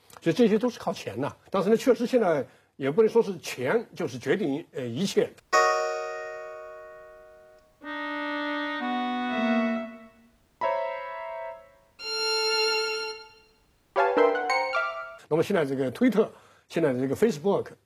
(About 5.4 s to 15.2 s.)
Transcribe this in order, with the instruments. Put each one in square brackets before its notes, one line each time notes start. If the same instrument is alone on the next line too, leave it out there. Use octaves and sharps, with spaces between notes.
[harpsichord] F#4 A#4 C#5 D#5
[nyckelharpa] D4 [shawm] D#4
[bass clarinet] B3 [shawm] F#4
[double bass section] A#3 [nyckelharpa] E5
[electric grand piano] C5 C#5 E5 A#5 B5
[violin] A4 F6
[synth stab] G4 B4 C#5 F5 G#5 A5
D4 A#4 B4 E5 G5 C6
F#5
C5 G5 A#5 C#7
E5 D6 F6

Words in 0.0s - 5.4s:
所以这些都是靠钱呐。但是呢，确实现在。也不能说是钱就是决定呃一切。